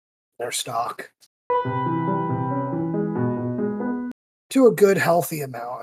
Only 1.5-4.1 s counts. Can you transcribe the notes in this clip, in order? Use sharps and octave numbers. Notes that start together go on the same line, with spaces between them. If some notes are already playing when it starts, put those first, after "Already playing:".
Already playing: B4
C3
E3
G3
C3
C#4
E3
G#3
B2
B2
G#3
B3